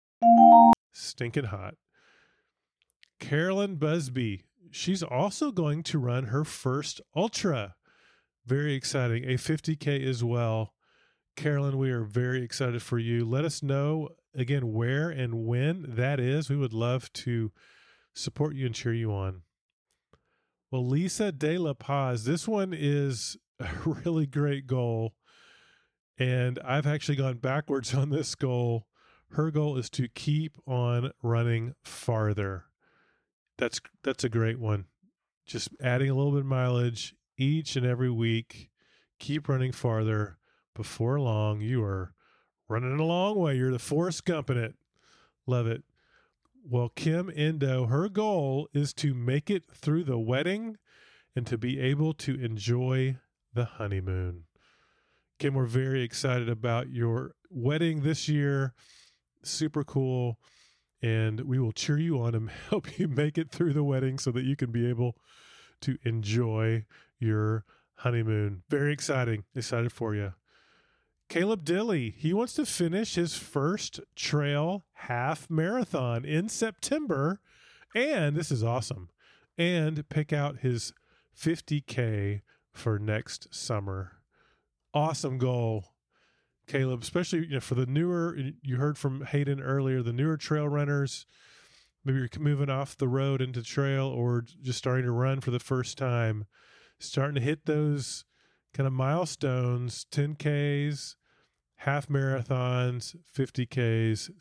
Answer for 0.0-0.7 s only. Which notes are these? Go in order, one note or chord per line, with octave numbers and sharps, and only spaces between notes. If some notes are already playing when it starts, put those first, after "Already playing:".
A#3 F5
D#4 G5
A#3 A#5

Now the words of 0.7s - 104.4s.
stinking hot. Carolyn Busby, she's also going to run her first ultra. Very exciting. A 50K as well. Carolyn, we are very excited for you. Let us know again where and when that is. We would love to support you and cheer you on. Well, Lisa De La Paz, this one is a really great goal. And I've actually gone backwards on this goal her goal is to keep on running farther. That's that's a great one. Just adding a little bit of mileage each and every week. Keep running farther. Before long, you are running a long way. You're the Forrest Gump in it. Love it. Well, Kim Endo, her goal is to make it through the wedding and to be able to enjoy the honeymoon. Kim, we're very excited about your wedding this year. Super cool. And we will cheer you on and help you make it through the wedding so that you can be able to enjoy your honeymoon. Very exciting. Excited for you. Caleb Dilly, he wants to finish his first trail half marathon in September. And this is awesome. And pick out his 50K for next summer. Awesome goal, Caleb, especially you know, for the newer, you heard from Hayden earlier, the newer trail runners. Maybe you're moving off the road into trail or just starting to run for the first time, starting to hit those kind of milestones 10Ks, half marathons, 50Ks.